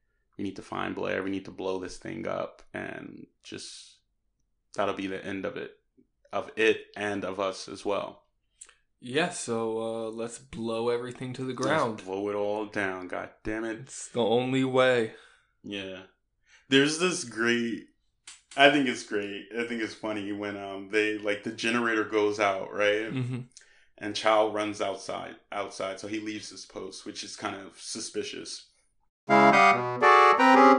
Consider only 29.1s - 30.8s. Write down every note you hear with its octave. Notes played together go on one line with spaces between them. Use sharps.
C#3 G#3 E4 F5
G3 G4 F5 F#5 D#6 G6
B2
F#4 G#4 A4 D5
C4 B4 G5 A#5
C4 C#4 G4 G#4